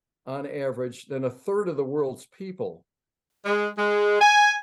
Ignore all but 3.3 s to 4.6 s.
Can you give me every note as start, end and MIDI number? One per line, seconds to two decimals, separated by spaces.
3.46 3.68 56
3.78 4.18 56
4.21 4.54 80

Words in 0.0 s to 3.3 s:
on average than a third of the world's people.